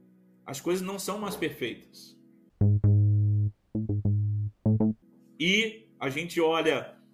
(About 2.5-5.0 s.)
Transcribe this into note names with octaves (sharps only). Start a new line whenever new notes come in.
G#2
G#2
A2
G#2
G#2
A2
A2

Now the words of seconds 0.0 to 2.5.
As coisas não são mais perfeitas.